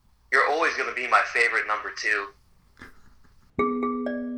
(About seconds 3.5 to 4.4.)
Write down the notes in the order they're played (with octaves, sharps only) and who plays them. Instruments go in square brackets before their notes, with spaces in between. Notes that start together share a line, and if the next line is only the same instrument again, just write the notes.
[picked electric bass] B3 [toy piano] G#4
[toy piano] G#4
D5